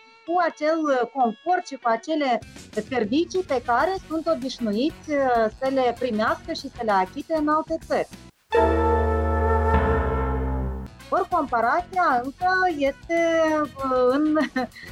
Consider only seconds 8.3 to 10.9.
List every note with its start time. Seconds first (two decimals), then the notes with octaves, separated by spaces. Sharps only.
8.52 D#2 E4 A4 A#4 A5
9.74 C2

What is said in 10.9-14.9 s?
Ori comparația încă este uh, în,